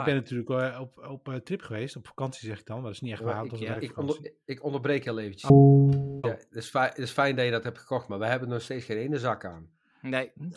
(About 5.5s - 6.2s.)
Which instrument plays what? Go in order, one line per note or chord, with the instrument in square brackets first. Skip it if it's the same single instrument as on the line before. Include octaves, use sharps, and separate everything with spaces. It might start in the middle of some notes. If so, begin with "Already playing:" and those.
Already playing: [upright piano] C#3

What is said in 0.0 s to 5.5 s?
Ik ben natuurlijk eh, op, op eh, trip geweest, op vakantie zeg ik dan, maar dat is niet echt waar, ik, ik, onder, ik onderbreek heel eventjes.